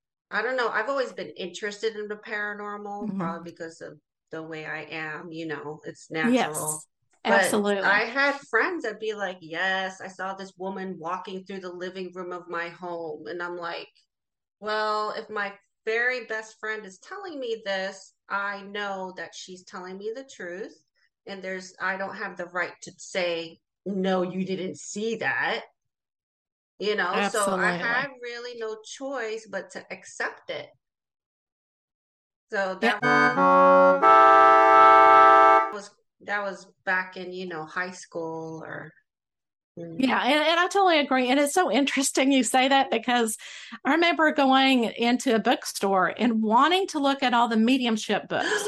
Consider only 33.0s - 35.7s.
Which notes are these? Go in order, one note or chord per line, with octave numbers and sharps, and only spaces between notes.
D3 B3 F#5 G6
F#3 C#4
E4 G4 A4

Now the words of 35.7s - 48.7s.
was that was back in you know high school or mm. yeah, and, and, I totally agree. And it's so interesting you say that because I remember going into a bookstore and wanting to look at all the mediumship books